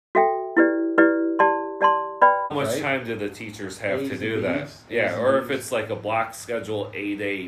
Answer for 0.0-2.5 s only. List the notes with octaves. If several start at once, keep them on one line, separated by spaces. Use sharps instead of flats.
F#4 A4 E5 G5
E4 G4 B4 D5
E4 G4 B4 D5
G4 D5 A5 C6
G4 D5 A5 C6
B4 D5 G5 B5